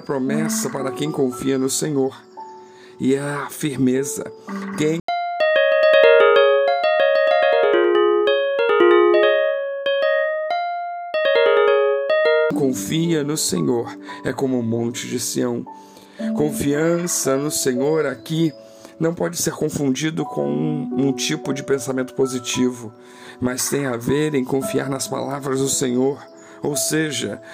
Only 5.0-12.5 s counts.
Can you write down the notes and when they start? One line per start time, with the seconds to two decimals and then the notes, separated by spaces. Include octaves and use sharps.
5.08 F5
5.40 D#5
5.56 C#5
5.72 D#5
5.83 D#5
5.94 C#5
6.04 A#4
6.20 G#4
6.36 C#5
6.68 F5
6.84 D#5
7.00 C#5
7.15 D#5
7.27 D#5
7.31 F5
7.42 C#5
7.53 A#4
7.63 G#4
7.73 F4
7.84 F4
7.95 G#4
8.27 C#5
8.59 A#4
8.69 G#4
8.80 F4
8.91 G#4
9.14 D#5
9.23 C#5
9.86 C#5
10.02 D#5
10.51 F5
11.14 D#5
11.25 C#5
11.35 A#4
11.46 G#4
11.57 G#4
11.68 C#5
12.10 D#5
12.25 A#4